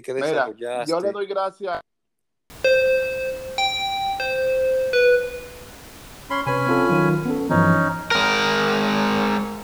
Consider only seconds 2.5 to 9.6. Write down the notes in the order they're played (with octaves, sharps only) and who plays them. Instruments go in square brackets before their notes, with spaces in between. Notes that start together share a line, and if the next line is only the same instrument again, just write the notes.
[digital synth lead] C5
G5
C5
B4
[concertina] C#4 B5 C6
[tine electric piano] C3 B4 [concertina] C#4 G#5 B5
[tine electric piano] C4 F4 A4
D#3 F#3 F4
B3 C#4 A4
[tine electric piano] G2 E3 F3 [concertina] C#4 D#4
[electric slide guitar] G#3 A#4